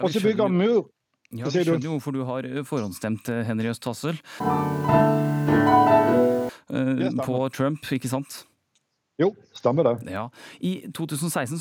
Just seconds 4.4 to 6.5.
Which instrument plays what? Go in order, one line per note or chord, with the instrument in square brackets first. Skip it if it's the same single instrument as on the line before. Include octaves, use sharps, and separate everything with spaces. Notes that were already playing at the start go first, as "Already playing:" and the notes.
Already playing: [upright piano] F#2 D3 A3 F#5 B5
A5 D6
B5
D3 A3 E4 E5 A5
A2 A3 D4
F#5 B5
E5 A5
B2 B3 E4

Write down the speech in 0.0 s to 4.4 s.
og så bygger mur ja, Vi skjønner jo hvorfor du har eh, forhåndsstemt eh, Henry Østhassel